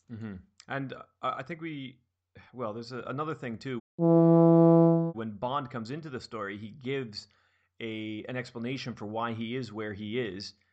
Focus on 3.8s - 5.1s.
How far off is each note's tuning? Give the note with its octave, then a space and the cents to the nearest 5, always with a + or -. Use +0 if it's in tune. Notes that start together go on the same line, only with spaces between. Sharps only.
E3 +15